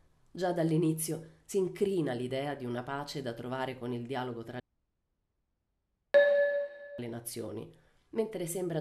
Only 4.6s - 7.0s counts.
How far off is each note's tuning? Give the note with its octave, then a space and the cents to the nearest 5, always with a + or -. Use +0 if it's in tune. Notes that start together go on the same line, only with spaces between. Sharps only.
D5 -45